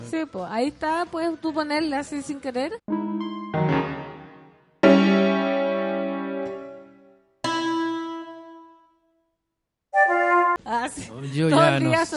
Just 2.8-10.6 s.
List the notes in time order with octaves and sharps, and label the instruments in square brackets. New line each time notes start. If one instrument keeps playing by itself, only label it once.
[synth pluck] G#3 D#4 E4
C6
[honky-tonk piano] D#3 F#3
[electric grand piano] D#2 C#3
[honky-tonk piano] G3 C#4 E4
[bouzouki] E4
[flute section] D5 G5
F4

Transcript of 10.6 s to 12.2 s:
Ah, sí. Yo Todo ya el no día sé.